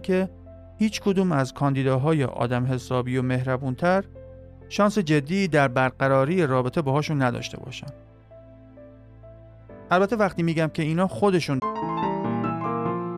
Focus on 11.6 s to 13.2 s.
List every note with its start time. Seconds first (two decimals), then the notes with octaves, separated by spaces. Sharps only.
11.62 A3 C6
11.75 A#5
11.82 E3
11.89 C6
11.97 A5
12.02 G3 A#5
12.24 A#2
12.44 E3 E6
12.61 C6
12.64 A#3 D6
12.85 F3 C6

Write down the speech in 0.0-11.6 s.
که هیچ کدوم از کاندیداهای آدم حسابی و مهربونتر شانس جدی در برقراری رابطه باهاشون نداشته باشن. البته وقتی میگم که اینا خودشون